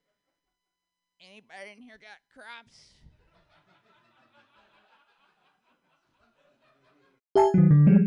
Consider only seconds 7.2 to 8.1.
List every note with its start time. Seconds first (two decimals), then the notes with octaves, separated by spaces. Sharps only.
7.35 G4 E5 G#5 A5
7.54 D#3 F#3
7.71 D3
7.86 F3 G3 G#3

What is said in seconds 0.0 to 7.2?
Anybody in here got crops?